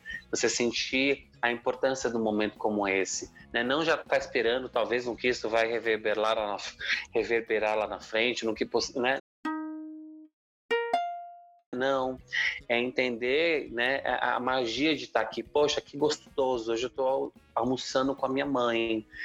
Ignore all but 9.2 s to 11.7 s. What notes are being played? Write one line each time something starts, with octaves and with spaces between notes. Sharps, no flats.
D#4
A#4
F5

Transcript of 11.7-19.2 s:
não é entender, né? A, magia de estar tá aqui. Poxa, que gostoso! Hoje eu estou almoçando com a minha mãe.